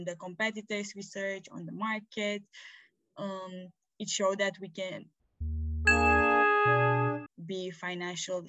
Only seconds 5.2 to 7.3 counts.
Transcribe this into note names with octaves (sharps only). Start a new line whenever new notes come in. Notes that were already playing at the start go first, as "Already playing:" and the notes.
D#2
A#3 D4 G#4 G#5 G#6 E7
B2 D4